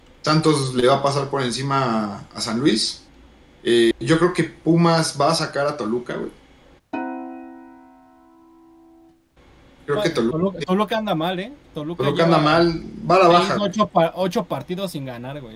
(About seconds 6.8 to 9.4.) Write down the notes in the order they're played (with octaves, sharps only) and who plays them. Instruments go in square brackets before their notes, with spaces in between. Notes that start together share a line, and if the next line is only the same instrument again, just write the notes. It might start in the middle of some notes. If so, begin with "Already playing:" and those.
[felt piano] C4 E4 F#5 A#5 F#6 D#7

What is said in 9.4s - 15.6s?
Creo que Toluca, Toluca, anda mal, ¿eh? Toluca, anda mal, va a la baja. Ocho, partidos sin ganar, güey.